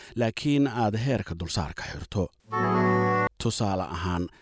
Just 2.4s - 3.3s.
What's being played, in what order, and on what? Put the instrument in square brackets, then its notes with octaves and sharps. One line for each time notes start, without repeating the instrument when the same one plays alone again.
[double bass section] A2 F#3 B3 [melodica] F#4 A4
[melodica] E4 G#4
D4 F#4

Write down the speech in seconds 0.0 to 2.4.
laakiin aad heerka dulsaarka xirto